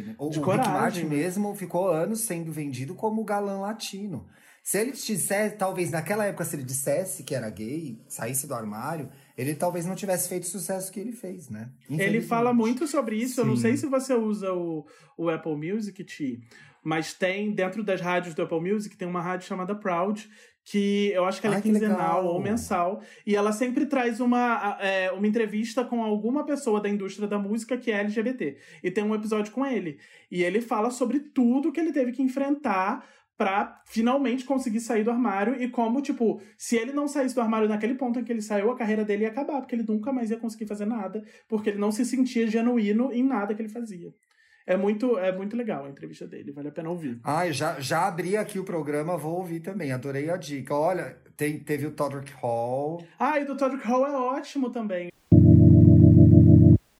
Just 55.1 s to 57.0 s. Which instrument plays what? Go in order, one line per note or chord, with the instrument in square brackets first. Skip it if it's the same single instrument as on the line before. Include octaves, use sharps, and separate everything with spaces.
[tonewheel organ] F#2 A#2 D3 E3